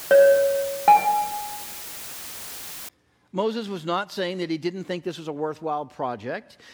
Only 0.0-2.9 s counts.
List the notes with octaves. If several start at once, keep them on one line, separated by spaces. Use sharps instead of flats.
C#5
G#5